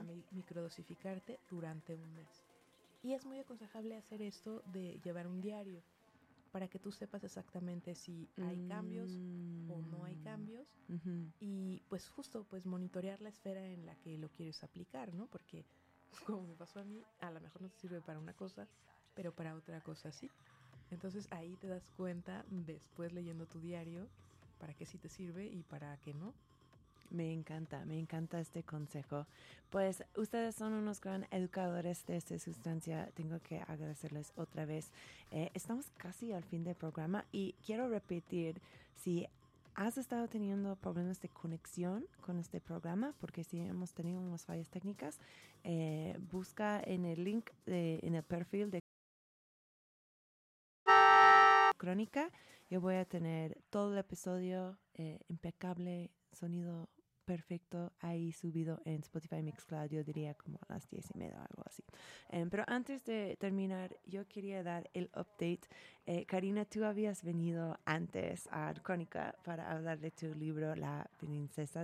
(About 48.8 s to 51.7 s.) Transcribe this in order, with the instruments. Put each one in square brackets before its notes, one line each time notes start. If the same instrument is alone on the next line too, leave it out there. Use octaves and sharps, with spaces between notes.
[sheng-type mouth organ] G4 A4 A#5